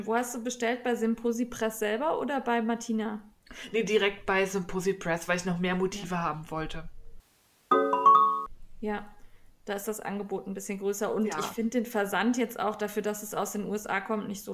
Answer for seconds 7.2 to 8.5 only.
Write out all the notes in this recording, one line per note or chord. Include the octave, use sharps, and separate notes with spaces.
C#4 F#4 A4 C#5 D#6
B5
C#6
D#6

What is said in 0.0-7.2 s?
Wo hast du bestellt? Bei Symposi Press selber oder bei Martina? Nee, direkt bei Symposi Press, weil ich noch mehr Motive haben wollte.